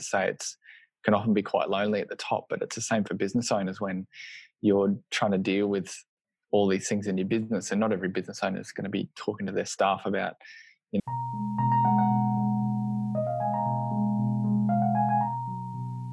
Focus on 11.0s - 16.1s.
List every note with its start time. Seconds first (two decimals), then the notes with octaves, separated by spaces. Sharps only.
11.07 B2 A#5
11.33 G#3
11.58 B2 A#5
11.72 A#5
11.85 G#3 F#5
11.98 F#5
12.10 B2
12.37 G#3
12.62 B2
12.88 G#3
13.15 B2 D#5
13.27 F5
13.40 G#3 G#5
13.54 A#5
13.66 B2
13.92 G#3
14.18 B2
14.44 G#3
14.69 B2 F5
14.82 F#5
14.95 G#3 G#5
15.09 G#5
15.21 B2 A#5
15.47 F#3
15.74 B2